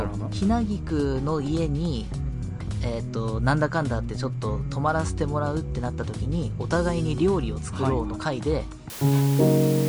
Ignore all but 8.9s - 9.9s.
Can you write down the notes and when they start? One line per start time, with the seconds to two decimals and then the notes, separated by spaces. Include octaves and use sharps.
9.01 C#3
9.39 F#3 A#3 D#4 F#4